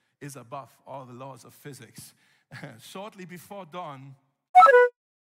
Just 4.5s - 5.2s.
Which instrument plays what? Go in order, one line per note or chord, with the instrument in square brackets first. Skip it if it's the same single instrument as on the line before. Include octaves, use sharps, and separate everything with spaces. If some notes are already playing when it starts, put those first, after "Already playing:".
[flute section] F#5
E6
C#5
B4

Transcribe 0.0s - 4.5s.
is above all the laws of physics. Shortly before dawn,